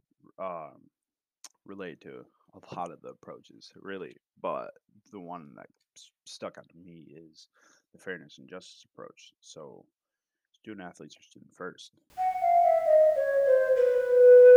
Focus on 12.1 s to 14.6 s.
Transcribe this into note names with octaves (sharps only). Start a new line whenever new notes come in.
F#5
F5
E5
D#5
C#5
C5
B4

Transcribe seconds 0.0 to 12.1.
um, relate to a lot of the approaches, really, but the one that stuck out to me is the fairness and justice approach. So student athletes are student first.